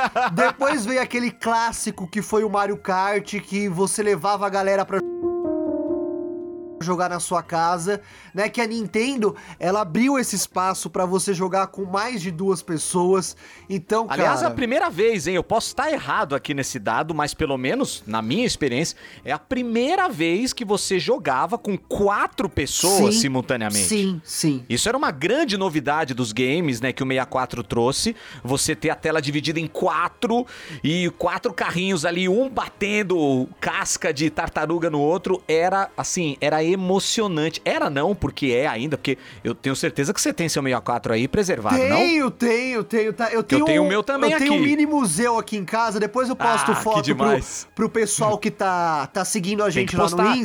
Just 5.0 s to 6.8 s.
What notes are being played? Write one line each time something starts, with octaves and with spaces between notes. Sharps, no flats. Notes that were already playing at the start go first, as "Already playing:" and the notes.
Already playing: F4
F4
D#4
D4
F4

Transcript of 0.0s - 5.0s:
Depois veio aquele clássico que foi o Mario Kart, que você levava a galera pra